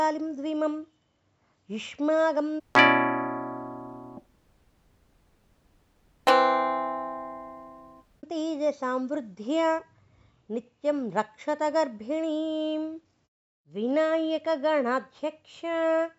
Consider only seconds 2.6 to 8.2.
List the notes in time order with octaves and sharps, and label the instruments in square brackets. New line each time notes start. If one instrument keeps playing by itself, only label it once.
[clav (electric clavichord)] B2 C#4 E4 D5
[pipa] E3 C4